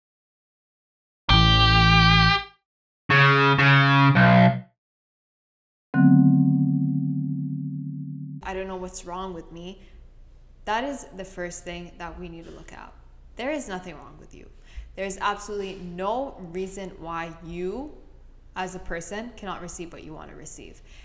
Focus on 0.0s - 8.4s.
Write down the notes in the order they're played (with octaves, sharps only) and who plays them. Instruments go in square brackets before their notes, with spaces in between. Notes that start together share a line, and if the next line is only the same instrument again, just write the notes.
[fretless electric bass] A1 E3 [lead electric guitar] G4
[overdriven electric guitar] C#3
C#3
B1
[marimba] D3 D#3 F#3 A3 B3 C4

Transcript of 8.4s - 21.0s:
I don't know what's wrong with me. That is the first thing that we need to look at. There is nothing wrong with you. There is absolutely no reason why you, as a person, cannot receive what you want to receive.